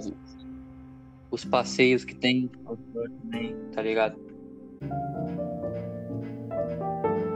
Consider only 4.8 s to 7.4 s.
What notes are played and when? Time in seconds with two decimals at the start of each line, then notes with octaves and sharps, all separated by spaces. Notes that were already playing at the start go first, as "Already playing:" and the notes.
Already playing: D2 C#3 E3 G3 D4
4.91 F5
5.14 F2 E3 A#3 D4 E5
5.38 D5
5.62 A2 F3 A#3 D5
6.09 A#2 A3 C#4
6.51 E5
6.57 E2 E3 A#3 D5
6.81 G4
7.04 G2 F3 A3 A4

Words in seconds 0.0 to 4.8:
verdade. os passeios que tem também, tá ligado?